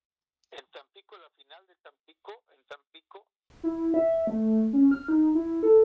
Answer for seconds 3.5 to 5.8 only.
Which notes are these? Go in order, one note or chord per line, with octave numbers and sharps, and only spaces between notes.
E4
E5
A3
C#4
F6
D#4
E4
A4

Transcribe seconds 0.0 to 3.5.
en Tampico, la final de Tampico, en Tampico,